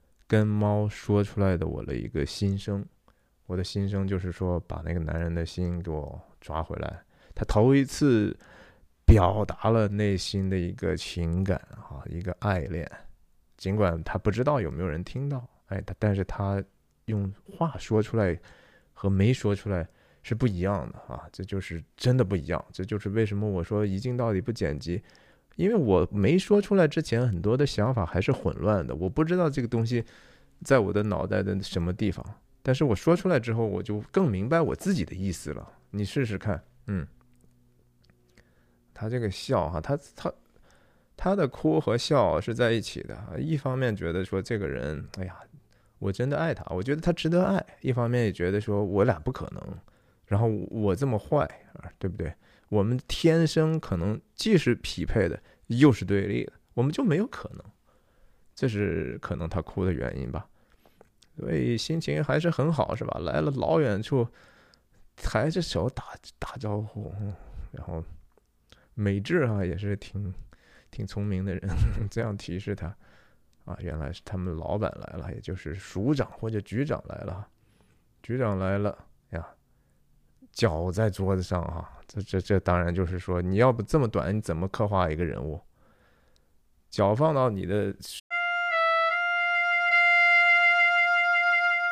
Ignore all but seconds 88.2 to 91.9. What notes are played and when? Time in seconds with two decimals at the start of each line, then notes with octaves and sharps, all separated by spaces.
88.31 F5
88.71 E5
89.10 F5
89.91 F5